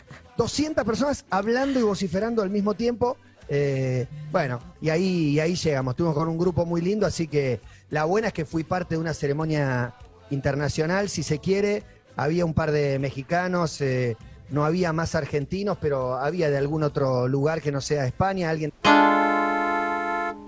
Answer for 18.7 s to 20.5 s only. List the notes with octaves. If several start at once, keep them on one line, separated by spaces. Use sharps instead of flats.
G#3 D4 F4 A4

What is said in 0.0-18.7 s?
200 personas hablando y vociferando al mismo tiempo. Eh, bueno, y ahí, y ahí llegamos, estuvimos con un grupo muy lindo, así que la buena es que fui parte de una ceremonia internacional, si se quiere, había un par de mexicanos, eh, no había más argentinos, pero había de algún otro lugar que no sea España, alguien